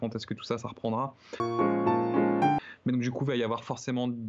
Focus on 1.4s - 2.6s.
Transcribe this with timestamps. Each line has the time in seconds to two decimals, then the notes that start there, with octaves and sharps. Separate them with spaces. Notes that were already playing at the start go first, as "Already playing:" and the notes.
Already playing: A#2 C#6
1.59 F3 G#3 C#4 C#6
1.86 A#2 A5
2.14 F3 G#3 C#4
2.42 D3 G5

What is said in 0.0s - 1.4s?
quand est-ce que tout ça ça reprendra,